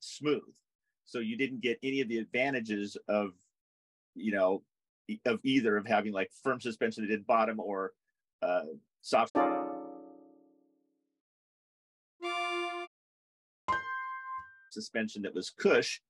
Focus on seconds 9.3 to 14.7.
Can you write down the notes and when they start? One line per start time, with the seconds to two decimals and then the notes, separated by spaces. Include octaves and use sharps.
9.35 C#4 D#4 F4 G#4 A4 D5
12.23 F4 F5 D6
13.68 C6 G6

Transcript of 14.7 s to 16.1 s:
suspension that was cush.